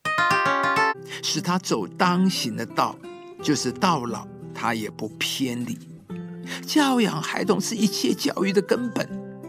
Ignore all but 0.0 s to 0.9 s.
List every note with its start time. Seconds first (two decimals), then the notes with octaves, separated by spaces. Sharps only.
0.05 D#5
0.18 F4
0.31 G4
0.45 C#4
0.63 F4
0.76 A4